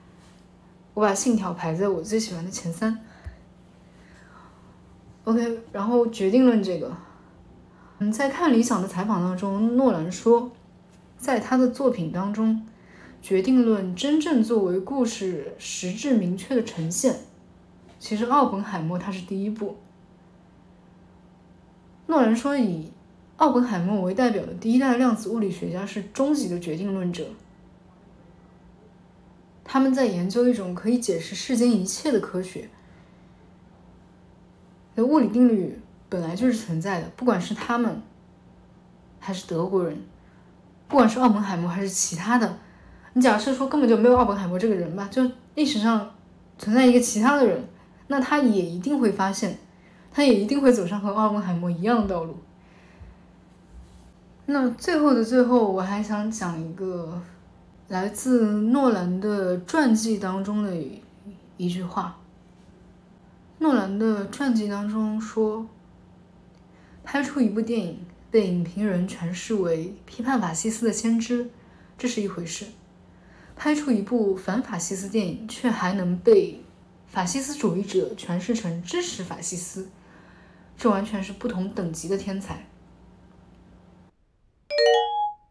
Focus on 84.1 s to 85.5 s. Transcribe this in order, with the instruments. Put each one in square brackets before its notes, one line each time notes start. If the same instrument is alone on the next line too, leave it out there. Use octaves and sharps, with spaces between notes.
[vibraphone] D5
A#4
F#5
G#5